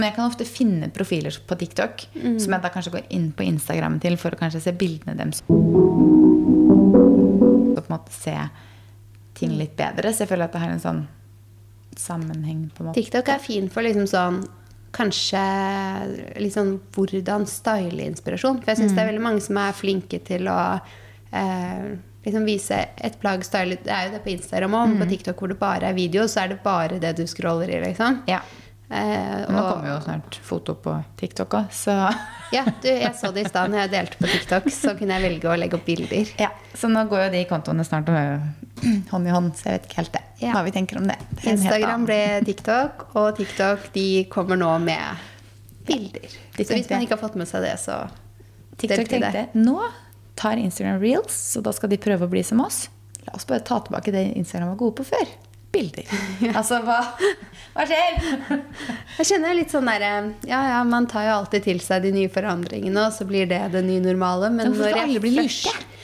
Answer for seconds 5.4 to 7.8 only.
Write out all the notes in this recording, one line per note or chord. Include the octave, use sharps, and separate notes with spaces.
E3 G#3
F#3
B3 D#4
F#3
B3 D#4
G3
A#3 C#4 F#4 B4
G3
A#3 C#4 F#4 B4